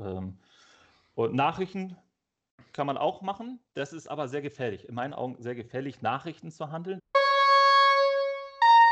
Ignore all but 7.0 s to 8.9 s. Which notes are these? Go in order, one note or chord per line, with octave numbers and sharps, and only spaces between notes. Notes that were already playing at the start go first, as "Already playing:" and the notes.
C#5
A#5